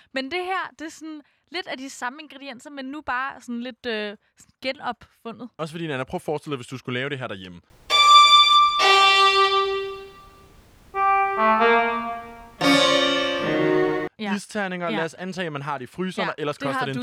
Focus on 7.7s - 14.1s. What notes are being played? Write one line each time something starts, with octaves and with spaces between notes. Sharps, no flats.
D6
G4
G4
A3
A#3
F3 C#4 D5
D#3 F#4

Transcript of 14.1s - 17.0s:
Ja. Isterninger, Ja. lad os antage, at man har det i fryseren, Ja, ellers det koster det en